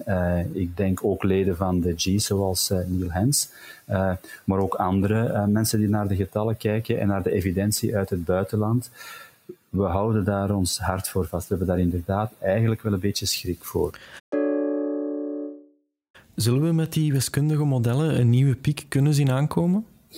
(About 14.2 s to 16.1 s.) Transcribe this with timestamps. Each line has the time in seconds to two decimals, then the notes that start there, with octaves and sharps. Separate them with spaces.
14.32 D4 F#4 A4 C#5 D5